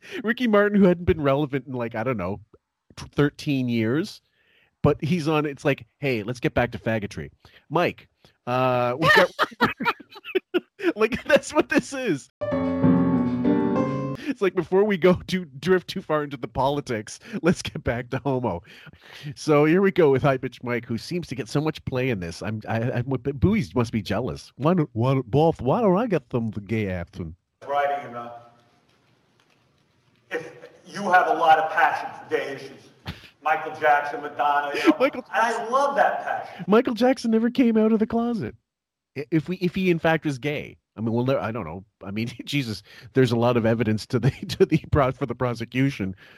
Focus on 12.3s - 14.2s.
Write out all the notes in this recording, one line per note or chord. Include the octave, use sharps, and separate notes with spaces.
D5
F2 C#5
C3 F3 A#3 C#4
B2
G3 A#3 D4
C#3 C5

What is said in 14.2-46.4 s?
It's like before we go to drift too far into the politics, let's get back to homo. So here we go with high pitch Mike, who seems to get so much play in this. I'm, I, I'm, but Booey must be jealous. Why don't, why both? Why don't I get them the gay action? writing uh, if you have a lot of passion for gay issues, Michael Jackson, Madonna, you know, Michael and I love that passion. Michael Jackson never came out of the closet. If we, if he in fact was gay, I mean, well, there- I don't know. I mean, Jesus, there's a lot of evidence to the to the for the prosecution,